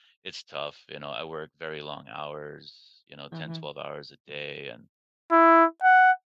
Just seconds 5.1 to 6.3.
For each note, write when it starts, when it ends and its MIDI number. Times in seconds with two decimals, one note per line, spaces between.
5.32 5.65 64
5.83 6.11 78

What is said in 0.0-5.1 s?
it's tough, you know, I work very long hours, you know, 10, Uh-huh. 12 hours a day, and,